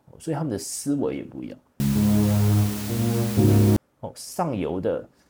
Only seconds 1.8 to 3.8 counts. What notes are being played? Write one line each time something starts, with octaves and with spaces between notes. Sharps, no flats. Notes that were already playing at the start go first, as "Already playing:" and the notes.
Already playing: C#2 C#3 G#3
G#2
A#2
C#2 G#2 C#3 A#3 D#4 F#4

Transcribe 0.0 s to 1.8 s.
所以他们的思维也不一样。